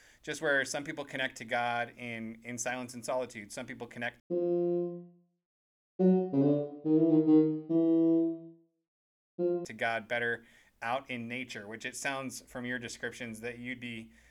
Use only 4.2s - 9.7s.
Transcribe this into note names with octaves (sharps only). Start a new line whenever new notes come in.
F3
F#3
C#3
D3
D#3
E3
D#3
D#3
E3
F3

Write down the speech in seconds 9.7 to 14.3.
to God better out in nature. Which it sounds from your descriptions that you'd be